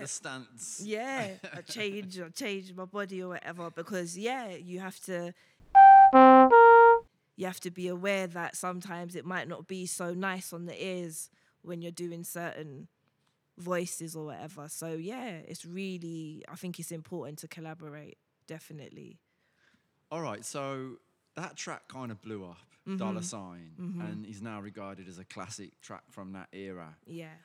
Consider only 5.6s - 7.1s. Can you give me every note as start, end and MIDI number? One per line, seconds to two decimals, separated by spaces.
5.75 6.06 79
6.13 6.45 60
6.51 6.94 70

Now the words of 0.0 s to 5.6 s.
the stance. yeah, I change or change my body or whatever because yeah, you have to